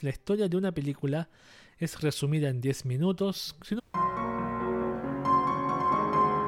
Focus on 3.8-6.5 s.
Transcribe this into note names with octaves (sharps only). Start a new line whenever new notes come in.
B1 C6
B2 F#3 A#3 C#6
B1
B2 F#3 A#3
D2
C#3 F#3
D2 C6
C#3 F#3 C#6
D2 C#6
C6
C3 D#3 G#3 C#6
D2 C6